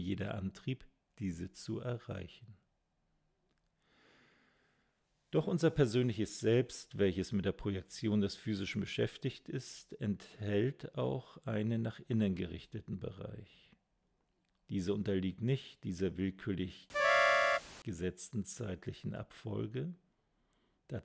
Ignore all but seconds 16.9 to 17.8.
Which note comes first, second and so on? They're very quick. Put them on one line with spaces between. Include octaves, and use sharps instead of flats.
D5 C#5 E5 F5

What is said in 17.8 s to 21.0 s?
gesetzten zeitlichen Abfolge, da